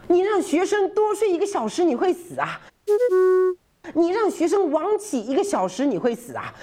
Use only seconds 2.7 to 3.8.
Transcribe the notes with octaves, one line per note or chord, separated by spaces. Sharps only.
G#4
B4
F#4